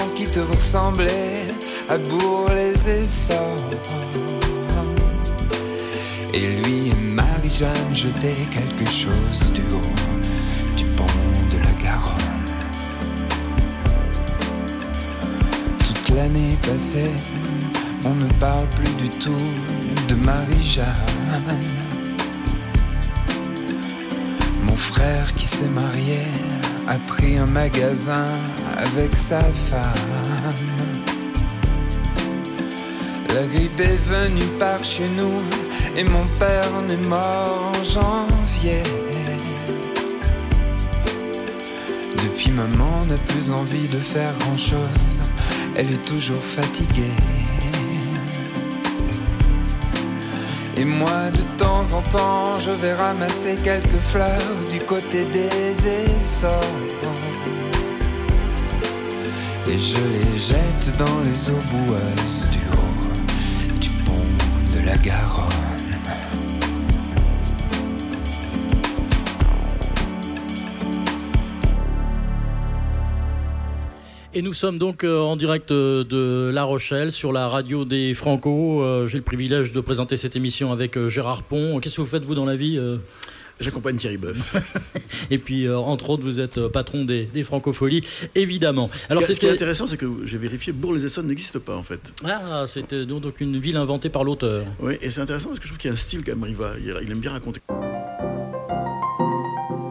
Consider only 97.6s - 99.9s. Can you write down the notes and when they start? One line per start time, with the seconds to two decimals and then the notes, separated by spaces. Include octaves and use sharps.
97.69 C2 A#2 G3 D4 C5
97.82 D5
97.94 F5
98.07 F5
98.19 C2 C3 F3 D5
98.36 D5
98.53 C5
98.69 C2 C3 F3 F5
98.86 A#5
99.02 C6
99.19 C3 F3 C4 A#5
99.32 A#5
99.44 A#5
99.57 G5
99.69 C3 F3 C4